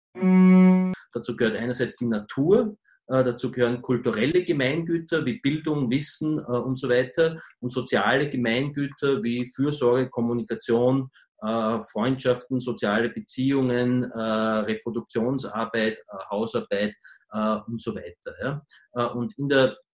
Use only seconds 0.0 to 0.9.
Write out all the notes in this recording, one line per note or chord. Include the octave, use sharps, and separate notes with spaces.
F#3